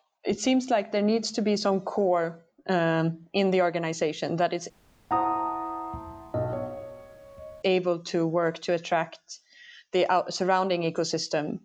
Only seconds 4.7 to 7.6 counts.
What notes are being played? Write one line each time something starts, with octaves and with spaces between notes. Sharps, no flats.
E4 C5 F#5 A5 A#5 D#6
B1 D#5
C#5